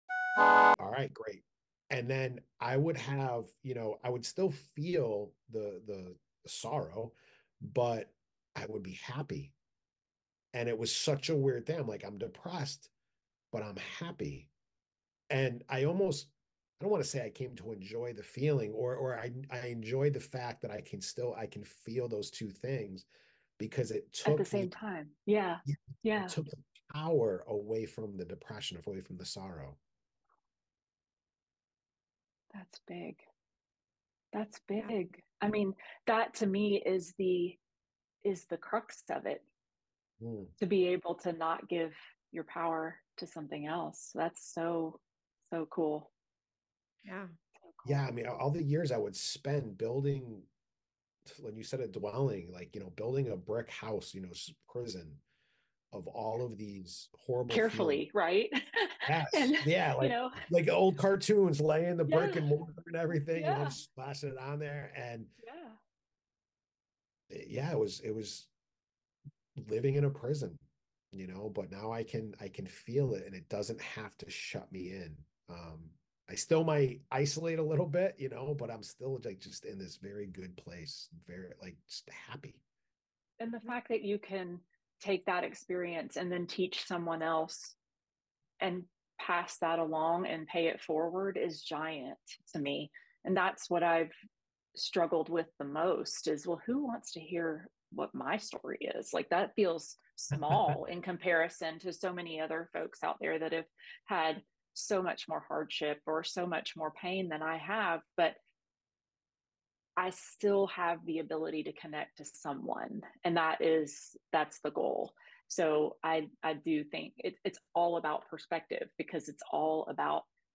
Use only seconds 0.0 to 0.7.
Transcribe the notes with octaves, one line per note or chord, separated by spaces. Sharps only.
F#5
G#3 B3 D4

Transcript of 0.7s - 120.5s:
all right great and then i would have you know i would still feel the the, the sorrow but i would be happy. And it was such a weird thing. I'm like i'm depressed but i'm happy. And i almost i don't want to say i came to enjoy the feeling or or i i enjoy the fact that i can still i can feel those two things because it took at the same time. Yeah. Yeah. took the power away from the depression away from the sorrow that's big. That's big. I mean, that to me is the is the crux of it. Mm. To be able to not give your power to something else. That's so so cool. Yeah. So cool. Yeah, I mean all the years I would spend building when you said a dwelling, like, you know, building a brick house, you know, prison, of all of these horrible carefully feelings. right and, yeah like, you know, like old cartoons laying the yeah. brick and mortar and everything yeah. and then splashing it on there. And yeah. yeah it was it was living in a prison you know but now i can i can feel it and it doesn't have to shut me in. Um i still might isolate a little bit you know but i'm still like just in this very good place very like just happy. And the fact that you can take that experience and then teach someone else and pass that along and pay it forward is giant to me and that's what i've struggled with the most is well who wants to hear what my story is like that feels small in comparison to so many other folks out there that have had so much more hardship or so much more pain than i have but I still have the ability to connect to someone. And that is, that's the goal. So I, I do think it, it's all about perspective because it's all about